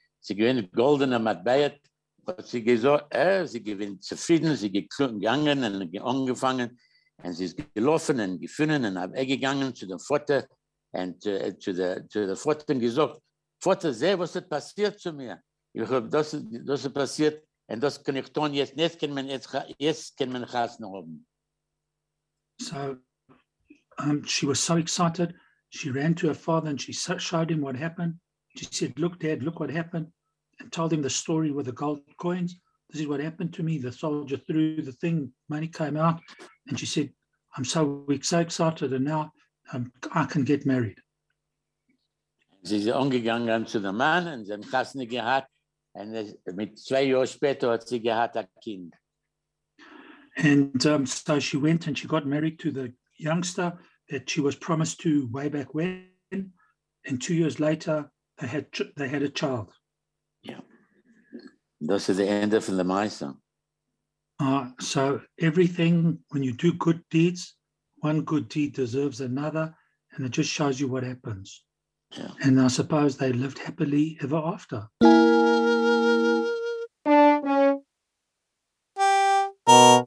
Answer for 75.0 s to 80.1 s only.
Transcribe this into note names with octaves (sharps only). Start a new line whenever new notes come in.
A#3 E4 A#4 G#5
D4
C#4
G4
B2 A#4